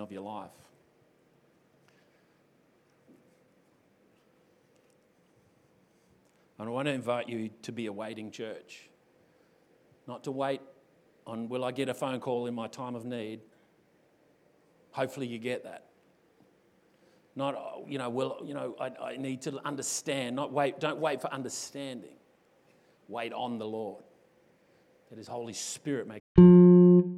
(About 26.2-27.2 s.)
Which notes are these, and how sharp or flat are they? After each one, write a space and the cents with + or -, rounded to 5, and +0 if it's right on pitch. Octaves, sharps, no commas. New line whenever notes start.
F3 +35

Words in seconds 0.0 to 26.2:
of your life. And I want to invite you to be a waiting church. Not to wait on, will I get a phone call in my time of need? Hopefully, you get that. Not, oh, you know, will, you know, I, I need to understand. Not wait, don't wait for understanding. Wait on the Lord, that His Holy Spirit may